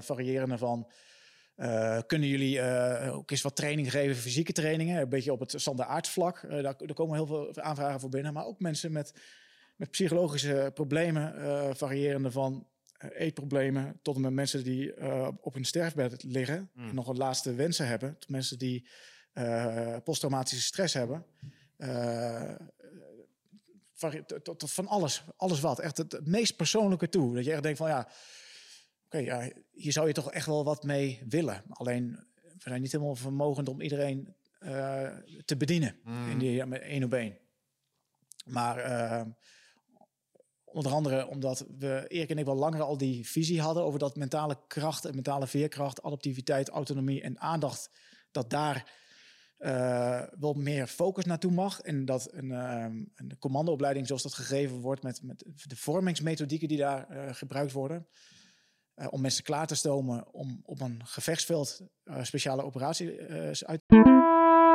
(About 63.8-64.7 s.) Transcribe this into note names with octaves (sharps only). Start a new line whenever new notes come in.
A3 E4
C4